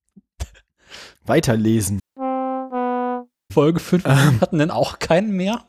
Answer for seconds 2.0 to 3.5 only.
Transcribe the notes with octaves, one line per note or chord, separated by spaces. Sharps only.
C4
B3